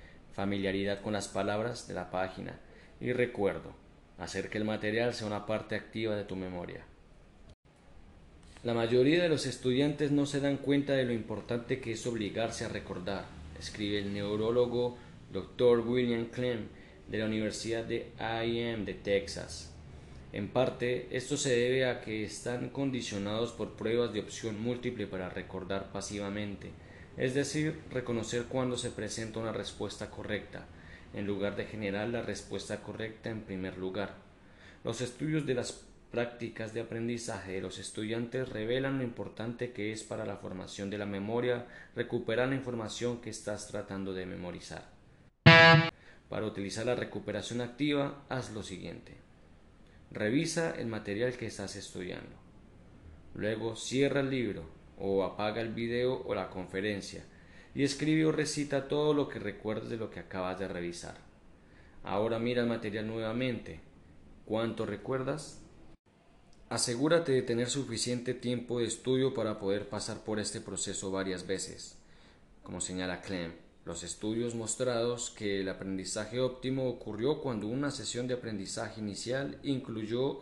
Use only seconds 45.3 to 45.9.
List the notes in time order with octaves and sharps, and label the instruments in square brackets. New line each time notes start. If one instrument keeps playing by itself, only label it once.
[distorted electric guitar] E3